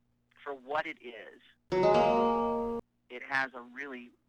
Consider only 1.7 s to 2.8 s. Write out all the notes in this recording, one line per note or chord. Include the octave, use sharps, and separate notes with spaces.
F#3
G#3
A#3